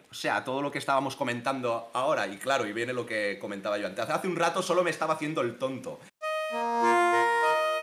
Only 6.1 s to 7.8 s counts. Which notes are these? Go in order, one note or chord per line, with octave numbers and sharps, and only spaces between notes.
D#5
A#3
F4
A#4
D#5